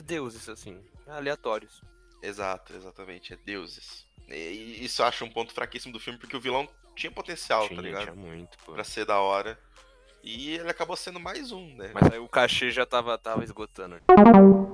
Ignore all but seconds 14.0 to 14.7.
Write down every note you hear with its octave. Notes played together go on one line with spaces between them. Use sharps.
F#4
G#3
A#3
G3